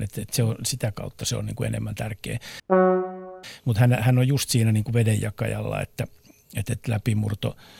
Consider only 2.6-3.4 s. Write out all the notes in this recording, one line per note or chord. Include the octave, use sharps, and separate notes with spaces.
F#3